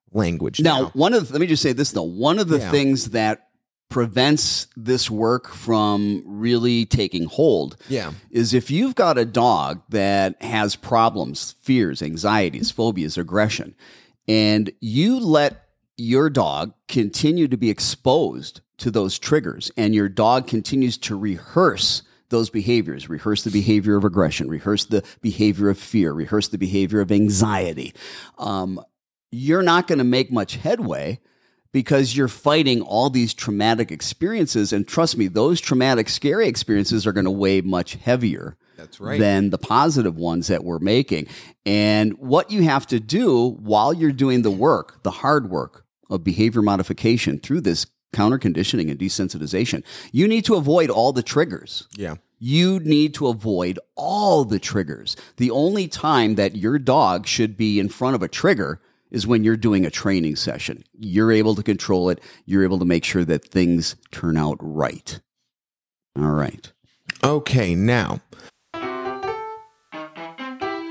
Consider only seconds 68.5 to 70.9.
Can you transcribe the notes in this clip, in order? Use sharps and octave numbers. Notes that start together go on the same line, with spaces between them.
E4
C3 F#4
G4
G4
A4
D#3
E3
C4
E4 G4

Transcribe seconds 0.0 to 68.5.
language. Now, one of the, let me just say this though. One of the Yeah. things that prevents this work from really taking hold Yeah. is if you've got a dog that has problems, fears, anxieties, phobias, aggression, and you let your dog continue to be exposed to those triggers and your dog continues to rehearse those behaviors, rehearse the behavior of aggression, rehearse the behavior of fear, rehearse the behavior of anxiety. Um, you're not going to make much headway because you're fighting all these traumatic experiences. And trust me, those traumatic, scary experiences are going to weigh much heavier That's right. than the positive ones that we're making. And what you have to do while you're doing the work, the hard work of behavior modification through this counter conditioning and desensitization, you need to avoid all the triggers yeah. you need to avoid all the triggers. The only time that your dog should be in front of a trigger is when you're doing a training session. You're able to control it, you're able to make sure that things turn out right. All right. Okay, now,